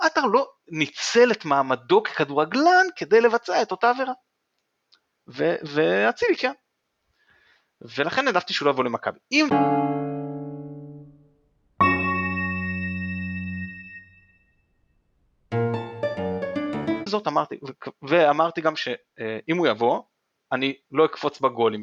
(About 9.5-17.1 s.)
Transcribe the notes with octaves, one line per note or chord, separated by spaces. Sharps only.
D3 C#4 C#5 F5
F#2 C#4 C#6 A#6 E7
A#2
A5
D5
F#2
C#5
D4
D2
E4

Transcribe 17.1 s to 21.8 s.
זאת אמרתי, ואמרתי גם שאם הוא יבוא, אני לא אקפוץ בגולים